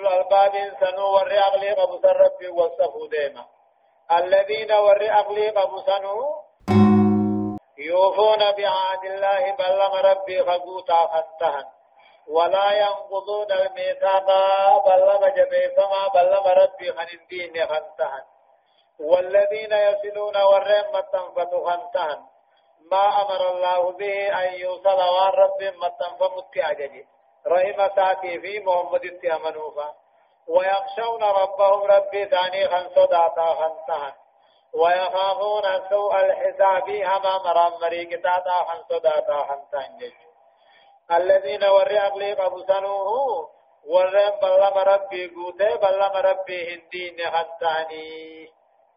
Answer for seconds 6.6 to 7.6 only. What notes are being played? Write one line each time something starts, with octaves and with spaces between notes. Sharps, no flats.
G#2 F#4